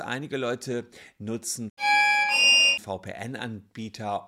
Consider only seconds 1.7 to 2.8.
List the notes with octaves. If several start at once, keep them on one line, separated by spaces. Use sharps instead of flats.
G#5 D7
D#7 F7